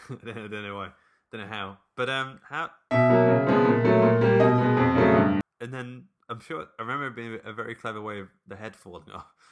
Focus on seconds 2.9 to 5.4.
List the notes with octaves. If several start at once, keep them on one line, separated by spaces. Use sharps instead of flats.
B2 E5
F#3 A#3
C#3
F3 G#3 B3
A#2
F#3 A3
A#2
G3 A#3
B2 D#5
G#3 B3
F2
C#3 F#3 A3
G2